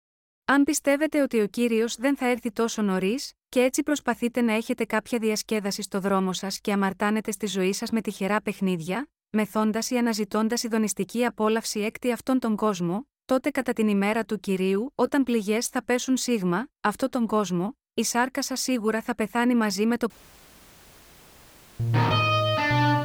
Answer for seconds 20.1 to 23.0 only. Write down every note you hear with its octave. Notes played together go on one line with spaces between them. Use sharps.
A#2
B2 D#3
A2 D#5
D4
B2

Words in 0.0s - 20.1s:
Αν πιστεύετε ότι ο κύριος δεν θα έρθει τόσο νωρίς, και έτσι προσπαθείτε να έχετε κάποια διασκέδαση στο δρόμο σας και αμαρτάνετε στη ζωή σας με τυχερά παιχνίδια, μεθώντας ή αναζητώντας ειδονιστική απόλαυση έκτη αυτόν τον κόσμο, τότε κατά την ημέρα του κυρίου, όταν πληγές θα πέσουν σίγμα, αυτόν τον κόσμο, η σάρκα σας σίγουρα θα πεθάνει μαζί με το